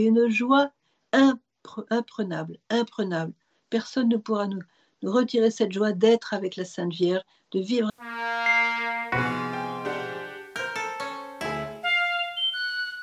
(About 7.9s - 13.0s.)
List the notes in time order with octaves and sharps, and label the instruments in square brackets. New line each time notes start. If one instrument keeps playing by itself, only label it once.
[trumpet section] A#3
[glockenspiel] C7
[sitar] G#2 F3 G#4 [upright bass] C3 B3 [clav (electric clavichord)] F#4 B4
[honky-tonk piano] G5
D4 G4 F#5
[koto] A#4 [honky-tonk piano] C5 G6
[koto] A4
C#4
[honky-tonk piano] D2 G#4 [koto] E4
[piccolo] F5
G7
F#6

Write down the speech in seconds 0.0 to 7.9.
il y a une joie imprenable, imprenable. Personne ne pourra nous, retirer cette joie d'être avec la Sainte Vierge, de vivre